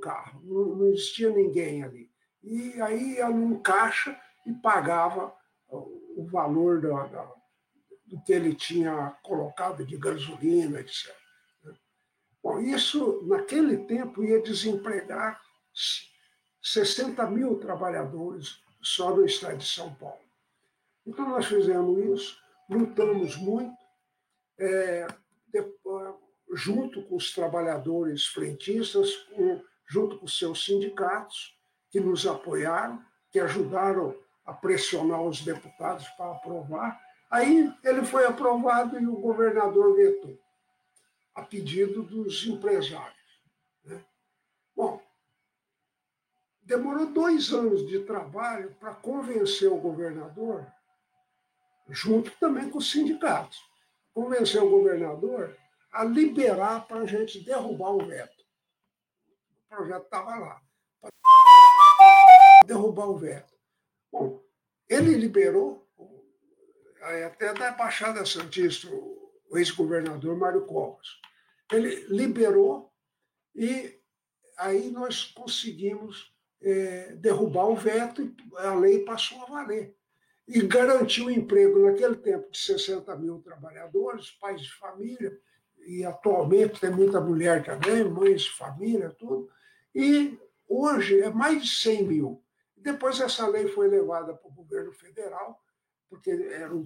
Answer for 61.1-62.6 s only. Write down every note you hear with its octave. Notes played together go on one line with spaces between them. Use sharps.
C6
B5
D6
G5
F#5
G5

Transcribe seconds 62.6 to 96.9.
derrubar o veto. Bom, ele liberou, até da Baixada Santista, o ex-governador Mário Covas ele liberou e aí nós conseguimos é, derrubar o veto e a lei passou a valer. E garantiu emprego naquele tempo de 60 mil trabalhadores, pais de família, e atualmente tem muita mulher também, mães família, tudo. E hoje é mais de 100 mil. Depois essa lei foi levada para o governo federal, porque era um